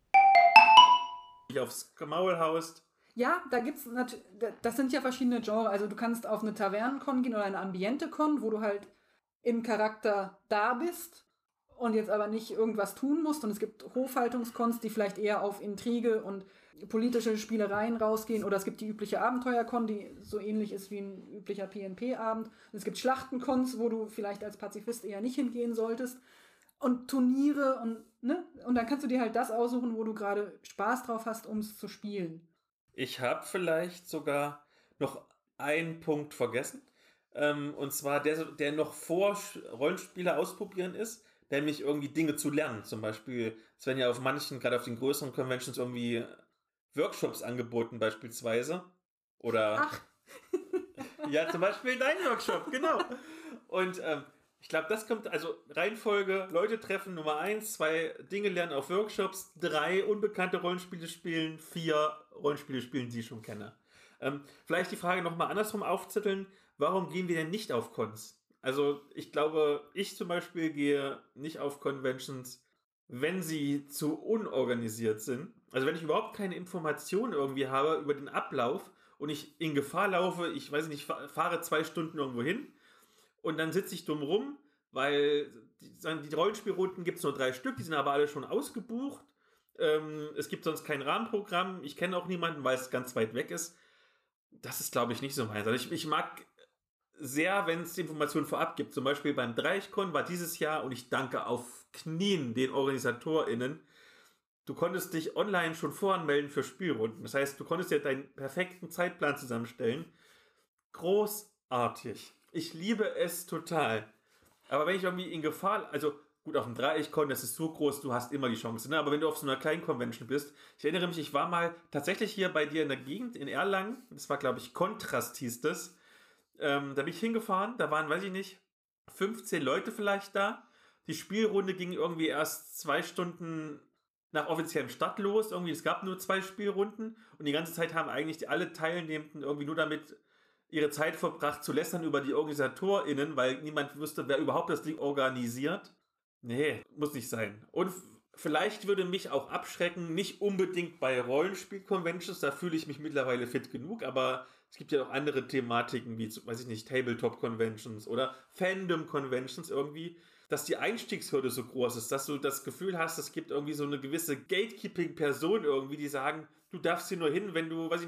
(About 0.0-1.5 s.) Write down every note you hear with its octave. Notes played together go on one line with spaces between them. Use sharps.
G5
F5
A5
B5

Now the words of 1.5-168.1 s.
dich aufs Maul haust. Ja, da gibt's natürlich, das sind ja verschiedene Genres. Also du kannst auf eine Tavernenkon gehen oder eine Ambiente-Con, wo du halt im Charakter da bist und jetzt aber nicht irgendwas tun musst. Und es gibt Hofhaltungskons, die vielleicht eher auf Intrige und politische Spielereien rausgehen. Oder es gibt die übliche Abenteuerkon, die so ähnlich ist wie ein üblicher PNP-Abend. Es gibt Schlachtenkons, wo du vielleicht als Pazifist eher nicht hingehen solltest. Und Turniere und, ne? Und dann kannst du dir halt das aussuchen, wo du gerade Spaß drauf hast, um es zu spielen. Ich habe vielleicht sogar noch einen Punkt vergessen. Ähm, und zwar der, der noch vor Sch- Rollenspiele ausprobieren ist, nämlich irgendwie Dinge zu lernen. Zum Beispiel, es werden ja auf manchen, gerade auf den größeren Conventions, irgendwie Workshops angeboten, beispielsweise. Oder. Ach. ja, zum Beispiel dein Workshop, genau. Und ähm, ich glaube, das kommt, also Reihenfolge, Leute treffen, Nummer eins, zwei Dinge lernen auf Workshops, drei unbekannte Rollenspiele spielen, vier Rollenspiele spielen, die ich schon kenne. Ähm, vielleicht die Frage nochmal andersrum aufzetteln, warum gehen wir denn nicht auf Cons? Also ich glaube, ich zum Beispiel gehe nicht auf Conventions, wenn sie zu unorganisiert sind. Also wenn ich überhaupt keine Informationen irgendwie habe über den Ablauf und ich in Gefahr laufe, ich weiß nicht, fa- fahre zwei Stunden irgendwo hin und dann sitze ich dumm rum, weil die, die Rollenspielrunden gibt es nur drei Stück, die sind aber alle schon ausgebucht. Ähm, es gibt sonst kein Rahmenprogramm. Ich kenne auch niemanden, weil es ganz weit weg ist. Das ist, glaube ich, nicht so meins. Also ich, ich mag sehr, wenn es Informationen vorab gibt. Zum Beispiel beim Dreichkon war dieses Jahr, und ich danke auf Knien den OrganisatorInnen, du konntest dich online schon voranmelden für Spielrunden. Das heißt, du konntest dir deinen perfekten Zeitplan zusammenstellen. Großartig. Ich liebe es total. Aber wenn ich irgendwie in Gefahr, also gut, auf dem Dreieckkon, das ist so groß, du hast immer die Chance. Ne? Aber wenn du auf so einer kleinen Convention bist, ich erinnere mich, ich war mal tatsächlich hier bei dir in der Gegend in Erlangen, das war glaube ich Kontrast hieß das. Ähm, da bin ich hingefahren, da waren, weiß ich nicht, 15 Leute vielleicht da. Die Spielrunde ging irgendwie erst zwei Stunden nach offiziellem Start los. Irgendwie, es gab nur zwei Spielrunden und die ganze Zeit haben eigentlich alle Teilnehmenden irgendwie nur damit ihre Zeit verbracht zu lästern über die OrganisatorInnen, weil niemand wüsste, wer überhaupt das Ding organisiert. Nee, muss nicht sein. Und vielleicht würde mich auch abschrecken, nicht unbedingt bei Rollenspiel-Conventions, da fühle ich mich mittlerweile fit genug, aber es gibt ja auch andere Thematiken, wie, weiß ich nicht, Tabletop-Conventions oder Fandom-Conventions irgendwie, dass die Einstiegshürde so groß ist, dass du das Gefühl hast, es gibt irgendwie so eine gewisse Gatekeeping-Person irgendwie, die sagen, du darfst hier nur hin, wenn du, weiß ich